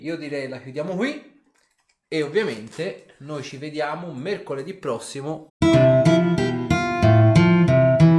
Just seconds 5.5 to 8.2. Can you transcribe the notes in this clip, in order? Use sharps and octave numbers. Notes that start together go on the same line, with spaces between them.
E4
C3 D4
F3 E4
B2 G4
F4
A2
F3
C3
E3